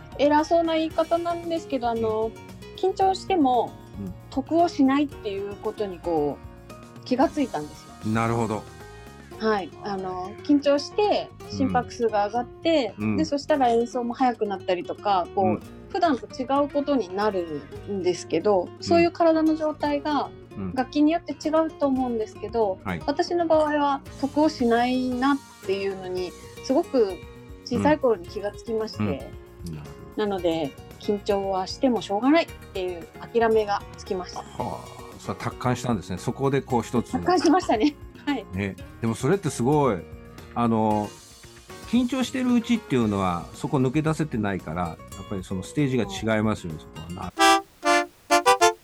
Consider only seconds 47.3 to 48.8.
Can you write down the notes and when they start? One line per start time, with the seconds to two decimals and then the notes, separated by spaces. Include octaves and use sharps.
47.40 E4 G4
47.85 D4 F4
48.31 D4 F4
48.46 G4 B4
48.61 F4 A4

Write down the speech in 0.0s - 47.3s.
偉そうな言い方なんですけど、あの、緊張しても、得をしないっていうことにこう、気がついたんですよ。なるほど。はい、あの緊張して心拍数が上がって、うん、でそしたら演奏も速くなったりとかこう、うん、普段と違うことになるんですけどそういう体の状態が楽器によって違うと思うんですけど、はい、私の場合は得をしないなっていうのにすごく小さい頃に気がつきまして、なので緊張はしてもしょうがないっていう諦めがつきました。はあ、それは達観したんですね。そこでこう一つ。達観しましたね。はい。ね。でもそれってすごい、あの、緊張してるうちっていうのは、そこ抜け出せてないから、ぱりそのステージが違いますよね、そこは。